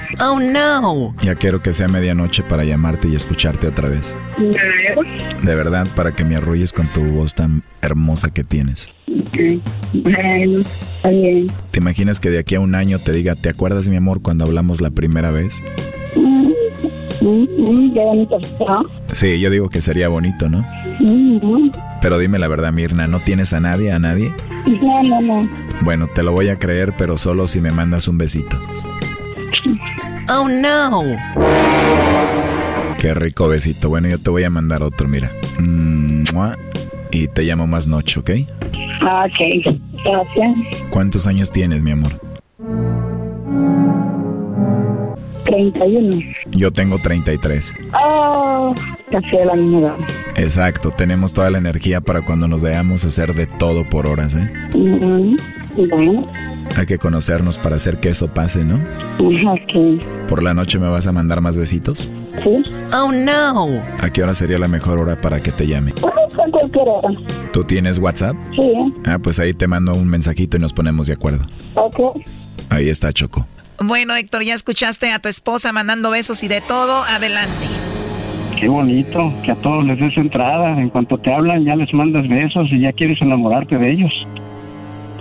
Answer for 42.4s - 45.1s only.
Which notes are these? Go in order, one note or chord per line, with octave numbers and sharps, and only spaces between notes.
A#1 A3
B2 E3 F3 G3 A3 C#4
G#2
A2 C3 G3 G#3 B3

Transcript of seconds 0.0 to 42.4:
Oh no. Ya quiero que sea medianoche para llamarte y escucharte otra vez. De verdad, para que me arrulles con tu voz tan hermosa que tienes. Ok. Bueno, está bien. ¿Te imaginas que de aquí a un año te diga, ¿te acuerdas, mi amor, cuando hablamos la primera vez? Mm, mm, mm, qué bonito, ¿no? Sí, yo digo que sería bonito, ¿no? Mm, mm. Pero dime la verdad, Mirna, ¿no tienes a nadie, a nadie? No, no, no. Bueno, te lo voy a creer, pero solo si me mandas un besito. Oh no. Qué rico besito. Bueno, yo te voy a mandar otro, mira. Mua. Y te llamo más noche, ¿ok? Ah, Ok, gracias. ¿Cuántos años tienes, mi amor?